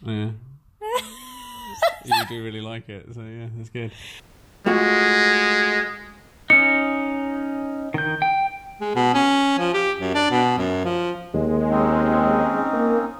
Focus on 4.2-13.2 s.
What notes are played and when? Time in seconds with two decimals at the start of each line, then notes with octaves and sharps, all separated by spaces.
4.66 G#3 A3 F4 F#4
6.50 C#4 D#4 C#7
7.94 D#3 G6
8.22 G5
8.81 G#3
8.96 B2
9.15 C#4
9.59 F3
9.74 G4
10.00 F#2
10.15 D4
10.31 B2
10.58 F#2
10.85 F3
11.34 D#2 G#3
11.69 C4 C#4 D#4
12.73 A#3